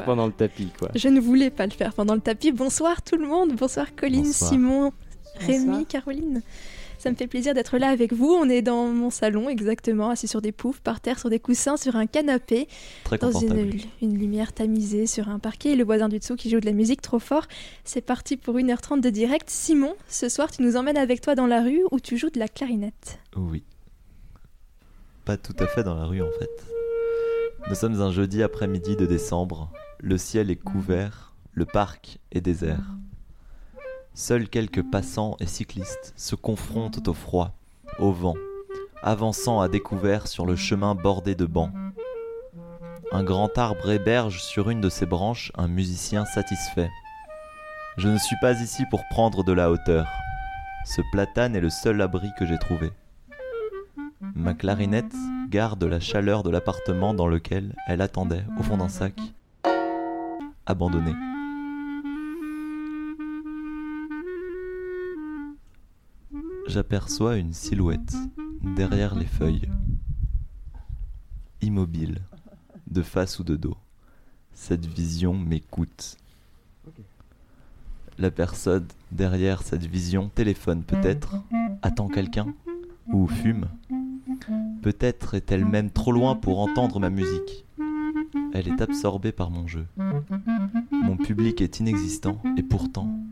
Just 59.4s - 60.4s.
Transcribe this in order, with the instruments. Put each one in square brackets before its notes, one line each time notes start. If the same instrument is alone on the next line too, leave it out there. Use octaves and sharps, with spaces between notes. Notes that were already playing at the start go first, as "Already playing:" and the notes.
[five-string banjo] F#3 F#4 A#4 [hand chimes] E4 F5